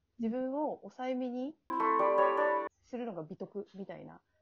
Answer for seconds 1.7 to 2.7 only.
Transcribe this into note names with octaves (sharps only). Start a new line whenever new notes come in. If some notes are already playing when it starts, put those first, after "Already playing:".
Already playing: C4 E4
A3
G3 D5
G3 C#5
D4 D5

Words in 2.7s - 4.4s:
するのが美徳みたいな